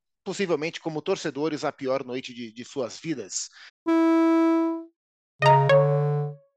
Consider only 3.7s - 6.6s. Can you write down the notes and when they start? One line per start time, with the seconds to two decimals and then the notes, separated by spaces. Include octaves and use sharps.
3.88 E4
5.42 C#3 D#5 A#5
5.69 D3 C#5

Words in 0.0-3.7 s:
possivelmente como torcedores a pior noite de, de suas vidas.